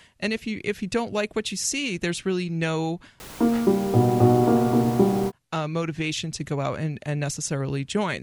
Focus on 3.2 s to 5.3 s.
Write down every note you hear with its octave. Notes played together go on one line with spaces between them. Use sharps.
A#3
G3
B2
B2
A#3
A#3
G3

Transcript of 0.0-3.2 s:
And if you if you don't like what you see, there's really no